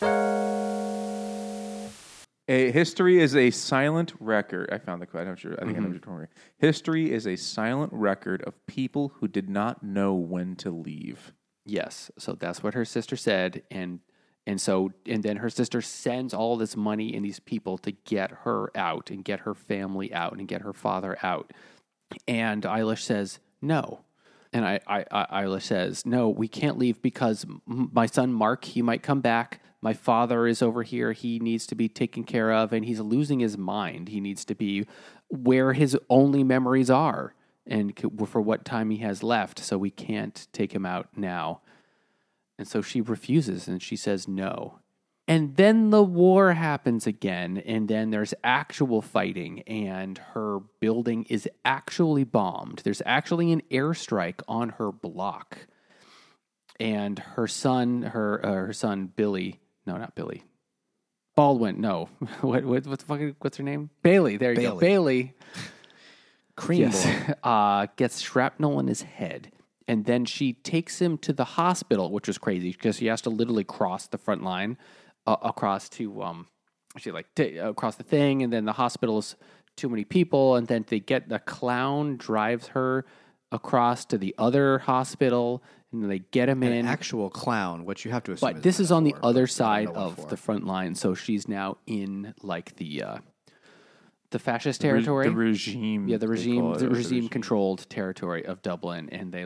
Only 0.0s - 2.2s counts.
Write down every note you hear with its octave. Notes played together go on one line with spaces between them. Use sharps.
G#3 A#4 C#5 F5 F#5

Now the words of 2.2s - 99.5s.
a history is a silent record. I found the quote. I'm sure. I think I know what mm-hmm. you're. History is a silent record of people who did not know when to leave. Yes. So that's what her sister said. And and so and then her sister sends all this money and these people to get her out and get her family out and get her father out. And Eilish says, no. And I, I, I Eilish says, no, we can't leave because m- my son Mark, he might come back. My father is over here. He needs to be taken care of and he's losing his mind. He needs to be where his only memories are and for what time he has left. So we can't take him out now. And so she refuses and she says no. And then the war happens again, and then there's actual fighting, and her building is actually bombed. There's actually an airstrike on her block. And her son, her uh, her son Billy, no, not Billy, Baldwin, no, what what what the fuck? What's her name? Bailey. There you go, Bailey. Bailey Cream yes, uh, gets shrapnel in his head. And then she takes him to the hospital, which was crazy because he has to literally cross the front line uh, across to, um, she like t- across the thing. And then the hospital is too many people. And then they get the clown drives her across to the other hospital and they get him An in. actual clown, which you have to assume. But this is on the metaphor, other but side don't know what of for. the front line. So she's now in like the, uh, the fascist territory. The regime. Yeah, the they regime, call it, the or regime controlled territory of Dublin, and they